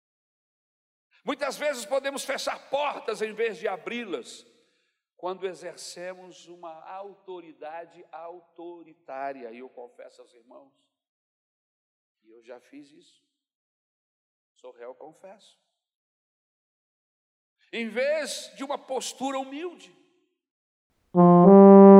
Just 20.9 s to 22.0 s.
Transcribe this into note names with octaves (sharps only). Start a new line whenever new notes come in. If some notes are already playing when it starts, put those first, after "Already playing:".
F3
G3